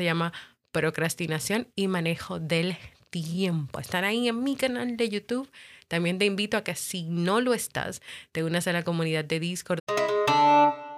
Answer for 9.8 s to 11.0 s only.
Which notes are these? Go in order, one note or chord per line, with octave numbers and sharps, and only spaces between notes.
G#3
E4
G#3
D3 D4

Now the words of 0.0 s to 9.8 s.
llama Procrastinación y manejo del tiempo. Están ahí en mi canal de YouTube. También te invito a que si no lo estás, te unas a la comunidad de Discord